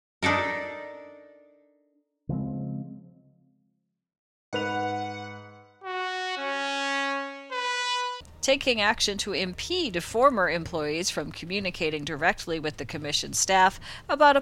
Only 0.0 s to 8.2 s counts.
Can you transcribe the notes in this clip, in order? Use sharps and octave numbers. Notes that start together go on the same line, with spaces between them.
D4 D#4 A4 A#4
C#3 F3 G#3 C4
G#2 B4 F#5 F7
F#4
C#4
B4